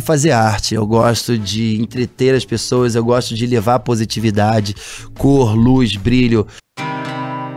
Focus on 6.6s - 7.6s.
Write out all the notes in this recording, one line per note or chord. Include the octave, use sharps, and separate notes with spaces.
C3 D#3 G3 C4
C3 B5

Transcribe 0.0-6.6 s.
fazer arte, eu gosto de entreter as pessoas, eu gosto de levar positividade, cor, luz, brilho.